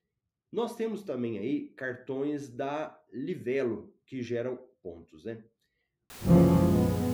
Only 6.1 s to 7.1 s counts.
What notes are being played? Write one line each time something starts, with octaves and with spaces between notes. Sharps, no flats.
F#1 C2 E3 F3 G#3 C#4
A#1 G#3 B3